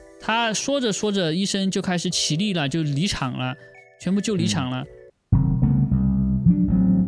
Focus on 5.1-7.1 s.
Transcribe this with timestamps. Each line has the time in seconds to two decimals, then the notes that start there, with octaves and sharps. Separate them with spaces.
5.32 F#1 C3 D#3
5.62 C2 C#3 A3 B3
5.91 C2
6.46 F3 F#3 D4
6.68 A1 F#3 C4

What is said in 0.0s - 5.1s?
他说着说着，医生就开始起立了，就离场了，全部就离场了。